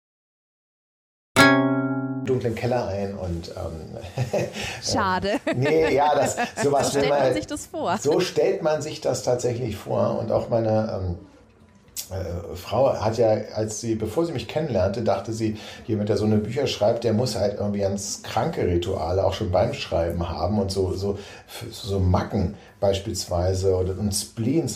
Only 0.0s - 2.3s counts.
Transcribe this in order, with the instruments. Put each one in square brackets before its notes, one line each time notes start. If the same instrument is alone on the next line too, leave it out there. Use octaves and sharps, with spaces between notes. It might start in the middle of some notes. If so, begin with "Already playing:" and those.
[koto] C3 C#4 G#5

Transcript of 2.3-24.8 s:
dunklen Keller ein und ähm, Schade. Äh, nee, ja, das sowas so stellt man sich das vor. So stellt man sich das tatsächlich vor und auch meine ähm, äh, Frau hat ja, als sie, bevor sie mich kennenlernte, dachte sie, jemand, der so eine Bücher schreibt, der muss halt irgendwie ganz kranke Rituale auch schon beim Schreiben haben und so, so, so Macken beispielsweise oder und Spleens.